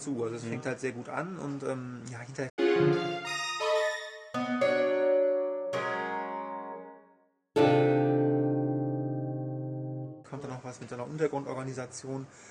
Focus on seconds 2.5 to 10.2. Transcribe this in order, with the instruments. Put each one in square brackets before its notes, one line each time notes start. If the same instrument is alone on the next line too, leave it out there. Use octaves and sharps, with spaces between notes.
[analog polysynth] C#4 F4 G#4 F#5
D3 F3
F5
A#5 D#6 A#6
A4 D#5 B5 C#6
A6 A#6
[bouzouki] B3 D#5
F#3 D4 C#5
F#3 G#3 C#4 A#4
[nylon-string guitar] C3 D#3 D4 F4 A4